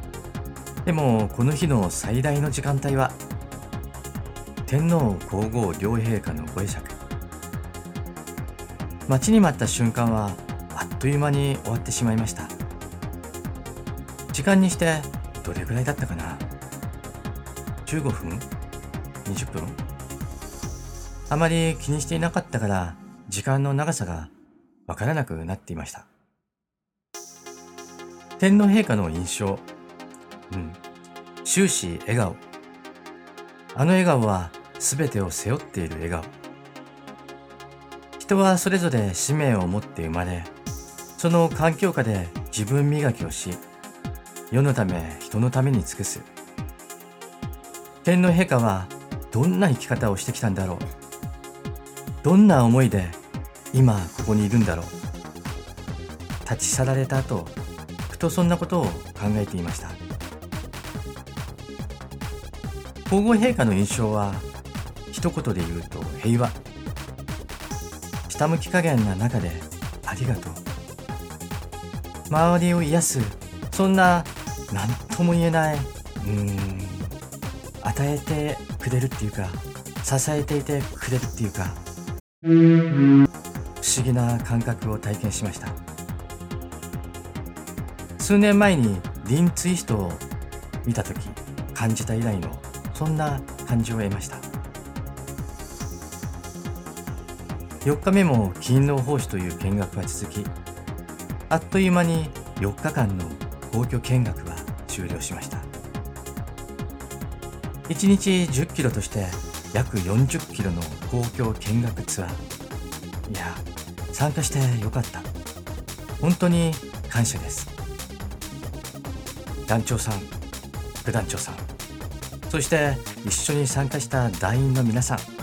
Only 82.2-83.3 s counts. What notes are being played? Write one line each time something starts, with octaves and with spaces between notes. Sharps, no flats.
E3
C#3